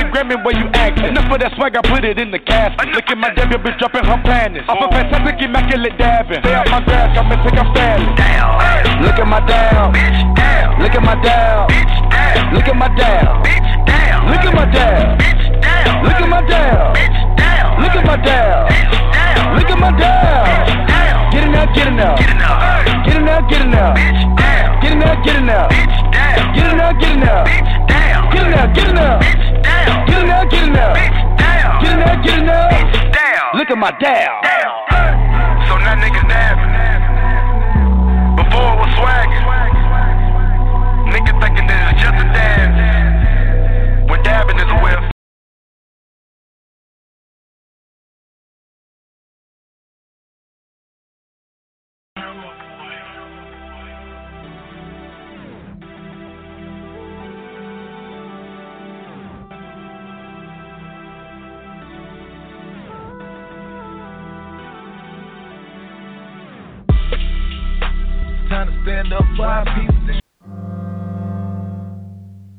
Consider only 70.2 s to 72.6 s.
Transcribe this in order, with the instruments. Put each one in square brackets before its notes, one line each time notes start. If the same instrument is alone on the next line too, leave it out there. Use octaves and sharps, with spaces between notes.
[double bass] G2 F3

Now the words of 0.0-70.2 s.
a Grammy where you acting. Enough of that swag, I put it in the casket. Look at my dab, your bitch dropping her panties. Off a fantastic, immaculate dabbing. Stay out my grass, I'm gonna take a styling. Look at my down. Bitch down. Look at my down. Bitch down. Look at my down. Bitch down. Look at my down. Bitch down. Look at my down. Bitch down. Look at my down. Bitch down. Look at my down. Get in there, get in there. Get in there, get in there. Get in there, get in there. Get in there, get in there. Get in there, get in there. Get in there, get in there. Get in there, get in there. Look at my down. So now niggas dabbing. Before it was swagging. Niggas thinking that it's just a dab. When dabbing is a way of Time to stand up for our people.